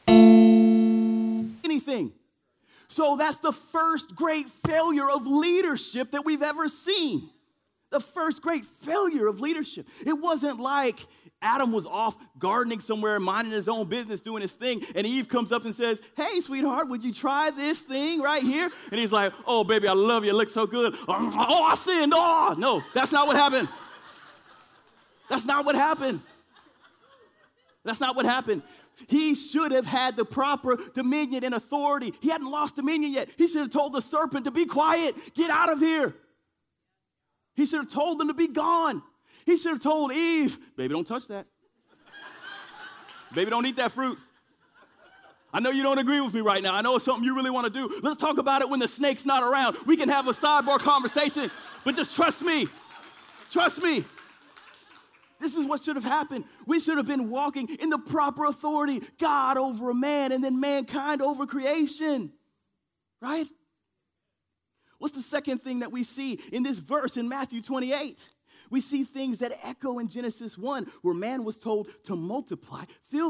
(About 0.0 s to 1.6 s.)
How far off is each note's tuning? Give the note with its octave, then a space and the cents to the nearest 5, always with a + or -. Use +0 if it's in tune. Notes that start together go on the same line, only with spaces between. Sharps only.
A3 +20 F4 -10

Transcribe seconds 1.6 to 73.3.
anything. So that's the first great failure of leadership that we've ever seen. The first great failure of leadership. It wasn't like Adam was off gardening somewhere, minding his own business, doing his thing, and Eve comes up and says, Hey, sweetheart, would you try this thing right here? And he's like, Oh, baby, I love you. It looks so good. Um, oh, I sinned. Oh, no, that's not what happened. That's not what happened. That's not what happened. He should have had the proper dominion and authority. He hadn't lost dominion yet. He should have told the serpent to be quiet, get out of here. He should have told them to be gone. He should have told Eve, baby, don't touch that. baby, don't eat that fruit. I know you don't agree with me right now. I know it's something you really want to do. Let's talk about it when the snake's not around. We can have a sidebar conversation, but just trust me. Trust me. This is what should have happened. We should have been walking in the proper authority God over a man and then mankind over creation. Right? What's the second thing that we see in this verse in Matthew 28? We see things that echo in Genesis 1, where man was told to multiply, fill